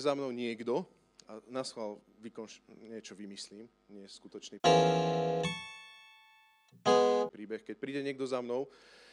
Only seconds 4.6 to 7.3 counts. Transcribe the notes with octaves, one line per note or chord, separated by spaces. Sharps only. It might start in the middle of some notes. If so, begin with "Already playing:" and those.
E2 F3 C#4 A#4 A5 A#5
A5 C#6
G#3 B3 G#4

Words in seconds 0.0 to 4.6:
za mnou niekto, a na schvál vykonš- niečo vymyslím, nie je skutočný